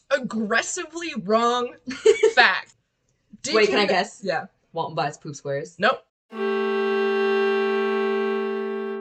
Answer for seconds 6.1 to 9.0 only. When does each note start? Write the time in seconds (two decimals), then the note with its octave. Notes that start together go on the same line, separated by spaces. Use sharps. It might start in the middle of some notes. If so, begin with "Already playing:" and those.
6.33 A3 G4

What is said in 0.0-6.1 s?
aggressively wrong fact. Did Wait, can I kn- guess? Yeah. Wombats poop squares. Nope.